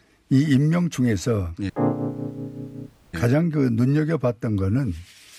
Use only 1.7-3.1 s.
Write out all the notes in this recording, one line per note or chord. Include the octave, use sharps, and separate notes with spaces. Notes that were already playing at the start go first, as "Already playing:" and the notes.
A#2 D3 A#3 C4 D4 G#4